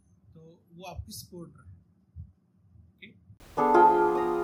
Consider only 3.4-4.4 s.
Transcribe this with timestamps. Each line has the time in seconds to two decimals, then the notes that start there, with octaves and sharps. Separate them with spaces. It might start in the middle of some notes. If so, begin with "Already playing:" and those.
3.57 B3 D4 G#4 A4
3.74 F3 F4 G#4 G5
4.15 A#5 D#6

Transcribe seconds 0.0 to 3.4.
तो वो आपकी सपोर्टर है। ओके